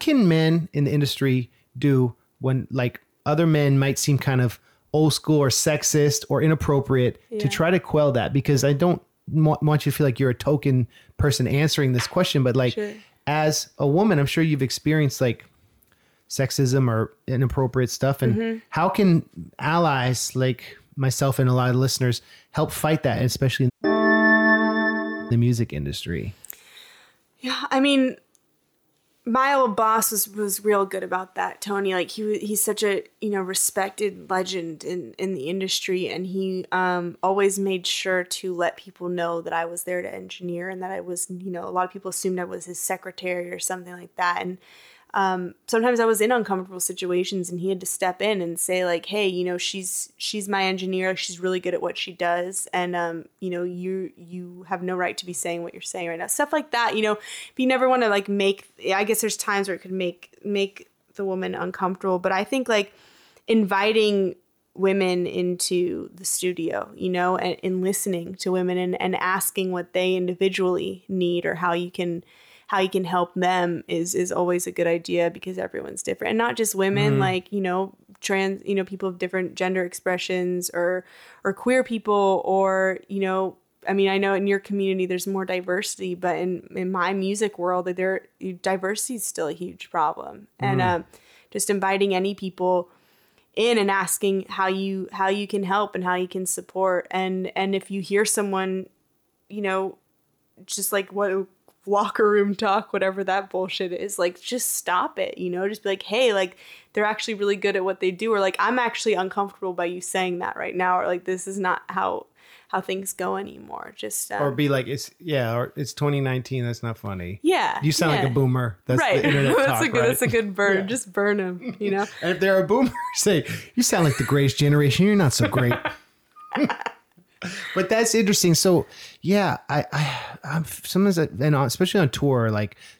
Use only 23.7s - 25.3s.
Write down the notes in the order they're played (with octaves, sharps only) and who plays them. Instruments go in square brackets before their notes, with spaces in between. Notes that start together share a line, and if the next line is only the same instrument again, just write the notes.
[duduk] A3 [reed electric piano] D#4 G4 [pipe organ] A6